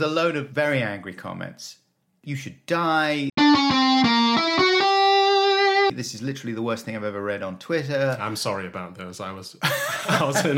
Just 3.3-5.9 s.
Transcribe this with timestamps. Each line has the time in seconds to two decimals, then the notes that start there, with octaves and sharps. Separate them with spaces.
3.38 D4
3.55 C#4
3.71 C4
4.04 A#3
4.37 E4
4.59 F#4
4.80 G4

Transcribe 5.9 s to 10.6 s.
This is literally the worst thing I've ever read on Twitter. I'm sorry about those. I was I was in